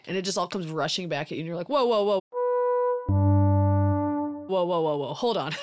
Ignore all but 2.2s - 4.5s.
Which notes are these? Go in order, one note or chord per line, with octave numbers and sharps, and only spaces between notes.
B4
G2 D4